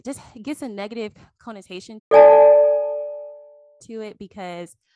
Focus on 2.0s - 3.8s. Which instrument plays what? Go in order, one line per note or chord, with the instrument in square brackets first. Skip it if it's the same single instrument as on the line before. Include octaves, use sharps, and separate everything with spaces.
[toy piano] A4 D5 G#5 A5